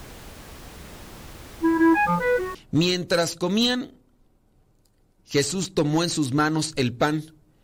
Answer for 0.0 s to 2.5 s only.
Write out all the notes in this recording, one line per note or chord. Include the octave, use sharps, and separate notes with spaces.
E4
E4
G#5
F3
B4
F#4